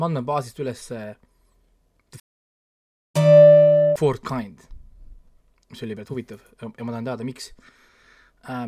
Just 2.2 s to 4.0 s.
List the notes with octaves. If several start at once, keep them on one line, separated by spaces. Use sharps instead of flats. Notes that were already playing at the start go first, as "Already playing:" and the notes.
D#3 D5 E5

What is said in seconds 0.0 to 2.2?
andmebaasist üles see The